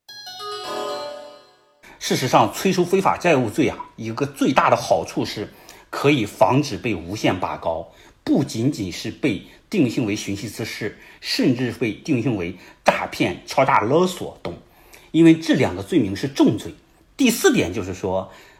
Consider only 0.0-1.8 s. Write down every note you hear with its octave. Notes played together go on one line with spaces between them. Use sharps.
G#5
F#5
G#4
F#4
D2 D3 G#3 B3 E4
C#4
D4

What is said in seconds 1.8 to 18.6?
事实上，催收非法债务罪啊，一个最大的好处是，可以防止被无限拔高，不仅仅是被定性为寻衅滋事，甚至被定性为诈骗、敲诈勒索等，因为这两个罪名是重罪。第四点就是说，